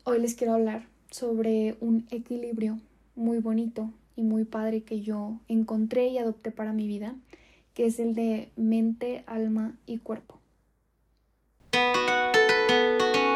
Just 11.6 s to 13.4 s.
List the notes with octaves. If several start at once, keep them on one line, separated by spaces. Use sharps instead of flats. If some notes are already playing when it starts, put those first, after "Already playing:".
B3
F#4
F#5
A4
B4
B3
F#4
C#4